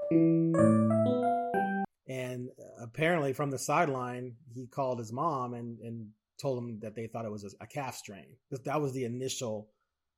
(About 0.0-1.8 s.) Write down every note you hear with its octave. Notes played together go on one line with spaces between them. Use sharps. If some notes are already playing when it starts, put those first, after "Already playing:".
Already playing: D5
E3
C#5
A2 D5
E5
B3
F5
G3 G5